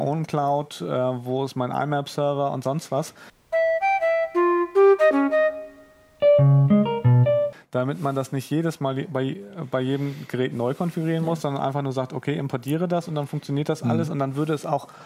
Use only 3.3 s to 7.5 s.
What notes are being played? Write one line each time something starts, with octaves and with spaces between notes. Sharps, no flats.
E5
G5
E5
F4
G4
D#5
C#4
D#5
D5
C#3
G#3
A#4
B2
D5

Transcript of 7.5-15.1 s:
damit man das nicht jedes Mal bei, bei jedem Gerät neu konfigurieren muss, sondern einfach nur sagt, okay, importiere das und dann funktioniert das mhm. alles und dann würde es auch